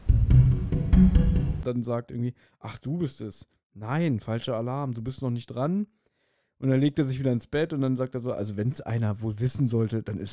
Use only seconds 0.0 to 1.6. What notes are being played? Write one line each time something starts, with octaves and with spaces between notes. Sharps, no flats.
A2
B2
F#2
E3
F#3
E3
D3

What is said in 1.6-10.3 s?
dann sagt irgendwie, ach, du bist es. Nein, falscher Alarm, du bist noch nicht dran. Und dann legt er sich wieder ins Bett und dann sagt er so, also wenn es einer wohl wissen sollte, dann ist